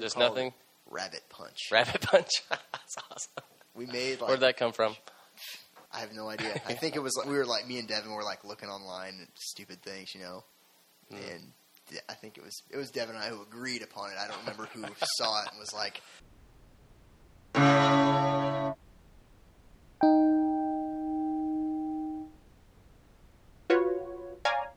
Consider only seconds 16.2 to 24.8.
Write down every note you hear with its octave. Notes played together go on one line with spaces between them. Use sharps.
A2 C#3
D#4 G5
F4 F#4 B4 C#5
C#5 D5 F5 G#5 A#5